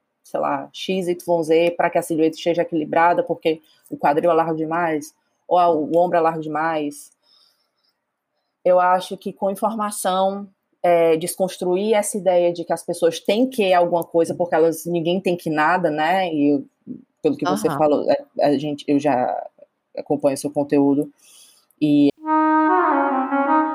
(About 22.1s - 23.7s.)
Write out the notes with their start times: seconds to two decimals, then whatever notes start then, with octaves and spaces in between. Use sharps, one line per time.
22.20 D#4
22.69 F#4
22.78 F4
22.85 D#4
22.93 C#4
23.10 C4
23.30 C#4
23.47 D#4